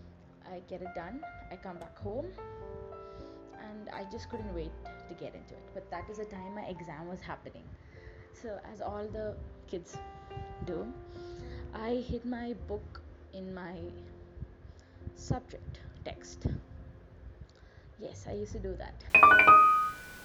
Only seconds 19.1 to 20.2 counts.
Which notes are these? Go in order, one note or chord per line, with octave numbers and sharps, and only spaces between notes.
D#7
D6
F#6
D7
D#6